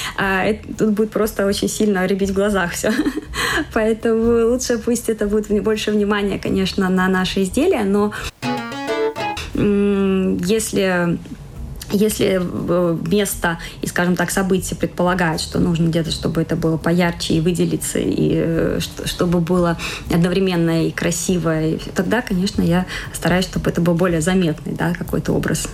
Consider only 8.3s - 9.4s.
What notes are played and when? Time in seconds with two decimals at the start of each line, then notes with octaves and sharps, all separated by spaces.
8.42 C#3 B3 G#4
8.57 A#3
8.72 C#4
8.87 D4 E4 A4
9.16 G2 E4 G#4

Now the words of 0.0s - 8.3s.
а, это, тут будет просто очень сильно ребить в глазах все. Поэтому лучше пусть это будет больше внимания, конечно, на наши изделия, но